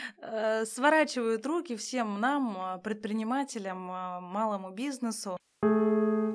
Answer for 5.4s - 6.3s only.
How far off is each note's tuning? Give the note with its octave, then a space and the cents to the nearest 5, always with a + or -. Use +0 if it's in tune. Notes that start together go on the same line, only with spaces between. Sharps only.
A3 -20 G#4 +0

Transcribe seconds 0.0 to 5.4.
Э, сворачивают руки всем нам, а, предпринимателям, а, малому бизнесу.